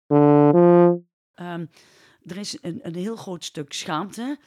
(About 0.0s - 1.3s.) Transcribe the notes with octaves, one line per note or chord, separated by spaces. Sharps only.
D3
F3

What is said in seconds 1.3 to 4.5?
ehm, er is een, een heel groot stuk schaamte.